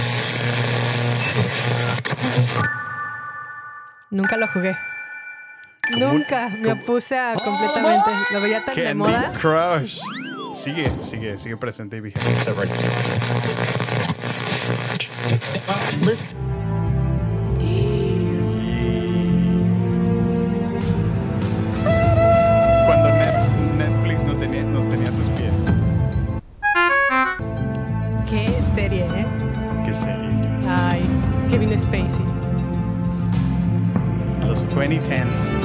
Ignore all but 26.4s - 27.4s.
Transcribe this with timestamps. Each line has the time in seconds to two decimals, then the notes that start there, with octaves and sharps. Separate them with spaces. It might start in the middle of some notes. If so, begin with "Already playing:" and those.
26.64 G#5
26.75 F4
26.90 C#5
27.10 C4
27.25 F#4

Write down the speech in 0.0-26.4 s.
Nunca lo jugué. Nunca me opuse a completamente. Lo veía tan de Candy moda. Crush. Sigue, sigue, sigue presente y vigente. Cuando Net- Netflix no tenía, nos tenía a sus pies.